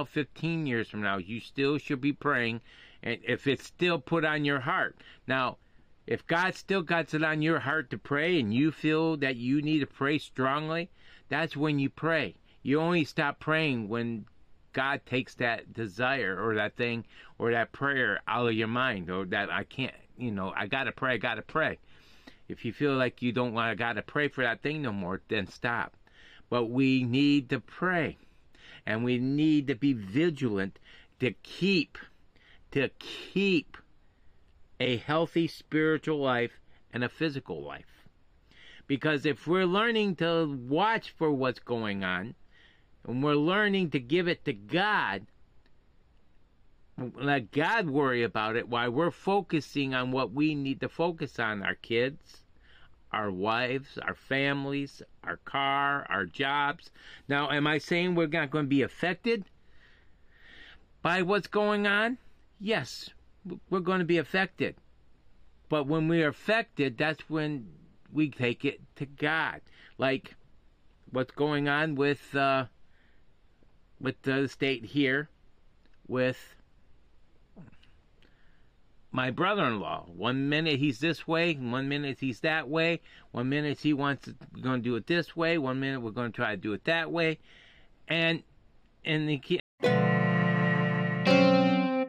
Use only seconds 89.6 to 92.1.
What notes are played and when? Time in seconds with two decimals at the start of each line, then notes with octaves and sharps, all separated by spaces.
89.84 B2 D3 F3 G#3 B4 E5 F#5
91.27 F#3 C4 C#4